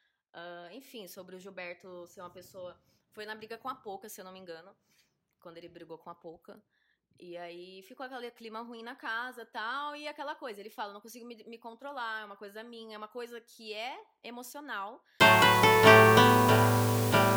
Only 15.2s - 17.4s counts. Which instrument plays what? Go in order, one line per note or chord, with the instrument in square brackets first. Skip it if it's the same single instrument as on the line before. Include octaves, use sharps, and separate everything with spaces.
[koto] A2 F#3 A3 C5
B4
A4
A2 F#3 A3 G4
B3
A2 G3
A2 G3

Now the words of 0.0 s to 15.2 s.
Uh, enfim, sobre o Gilberto ser uma pessoa. Foi na briga com a Pouca, se eu não me engano. Quando ele brigou com a Pouca. E aí ficou aquele clima ruim na casa tal. E aquela coisa, ele fala: não consigo me, me controlar, é uma coisa minha, é uma coisa que é emocional.